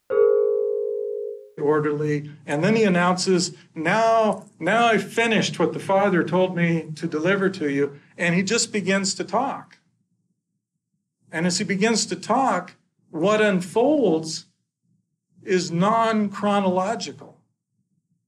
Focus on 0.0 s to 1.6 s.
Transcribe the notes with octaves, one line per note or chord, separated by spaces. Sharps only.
G#4 A#4 C5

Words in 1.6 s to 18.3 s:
orderly. And then he announces, Now, now I've finished what the Father told me to deliver to you. And he just begins to talk. And as he begins to talk, what unfolds is non chronological.